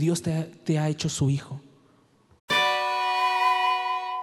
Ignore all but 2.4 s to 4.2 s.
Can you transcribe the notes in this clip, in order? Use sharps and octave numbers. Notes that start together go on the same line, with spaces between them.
F#4 B4 D5 B5